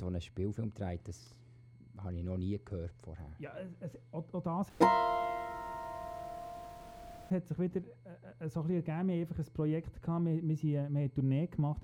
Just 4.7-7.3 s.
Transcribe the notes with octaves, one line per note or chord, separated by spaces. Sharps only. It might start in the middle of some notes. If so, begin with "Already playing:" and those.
E5 F5 A#5 C6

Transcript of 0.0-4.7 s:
die einen Spielfilm trägt, das habe ich noch nie gehört vorher. Ja, es, auch, auch, das